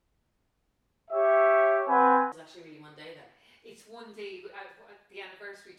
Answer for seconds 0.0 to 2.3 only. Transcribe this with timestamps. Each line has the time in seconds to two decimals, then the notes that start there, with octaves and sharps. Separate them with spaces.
1.11 G4 C#5 E5
1.88 C4 B4 F#5 G#5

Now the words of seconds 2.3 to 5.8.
is actually really one day then? It's one day, uh, the anniversary